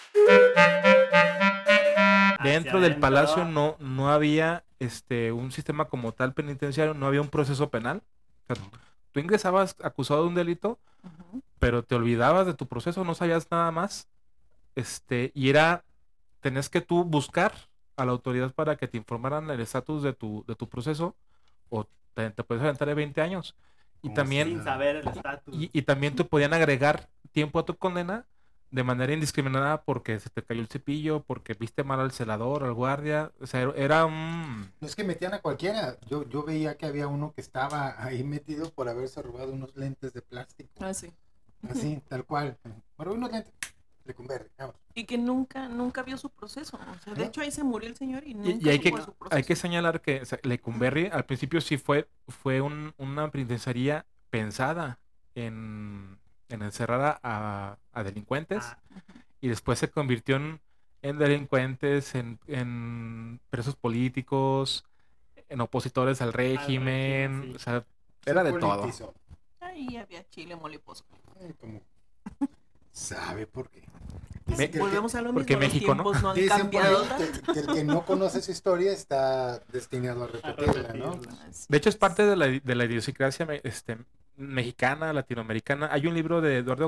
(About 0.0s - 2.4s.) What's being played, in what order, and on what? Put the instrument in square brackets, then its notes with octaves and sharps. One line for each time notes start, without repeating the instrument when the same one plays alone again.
[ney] G#4
[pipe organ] G3 [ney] B4
[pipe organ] F3 [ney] D5
[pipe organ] G3 [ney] C5
[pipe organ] F3 [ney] D5
[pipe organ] G3
[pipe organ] G#3 [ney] D5
[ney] D5
[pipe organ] G3 [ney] D#5